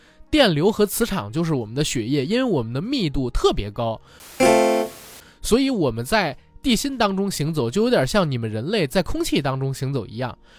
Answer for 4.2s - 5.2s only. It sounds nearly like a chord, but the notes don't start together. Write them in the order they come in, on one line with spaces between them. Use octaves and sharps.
C4 F4 A3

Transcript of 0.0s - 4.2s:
电流和磁场就是我们的血液，因为我们的密度特别高，